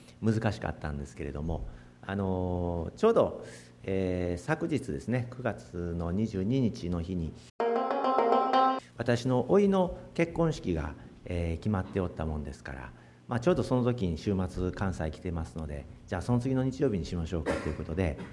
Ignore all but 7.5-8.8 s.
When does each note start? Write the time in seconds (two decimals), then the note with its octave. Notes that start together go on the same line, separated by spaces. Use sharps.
7.60 A#3
7.76 C4
7.91 C#4
8.04 C4
8.18 A#3
8.32 C4
8.53 C4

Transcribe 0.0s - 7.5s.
難しかったんですけれどもあのちょうど、えー、昨日ですね9月の22日の日に